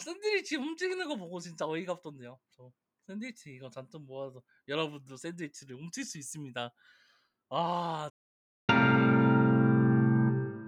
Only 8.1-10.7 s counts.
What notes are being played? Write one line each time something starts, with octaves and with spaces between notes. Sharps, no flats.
A2 C3 G3 A#4 F5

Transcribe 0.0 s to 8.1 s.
샌드위치 움직이는 거 보고 진짜 어이가 없던데요. 저 샌드위치 이거 잔뜩 모아서 여러분도 샌드위치를 훔칠 수 있습니다. 아